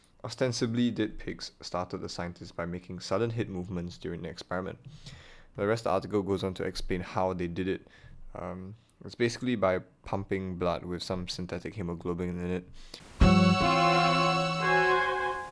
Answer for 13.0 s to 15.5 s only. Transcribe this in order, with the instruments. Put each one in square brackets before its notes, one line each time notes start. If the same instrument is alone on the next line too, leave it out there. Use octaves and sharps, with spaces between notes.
[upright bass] G2 F3 [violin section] C#5 F#5 E6
[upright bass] E3 [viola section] C4 F4
[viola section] F#4 C5 G#5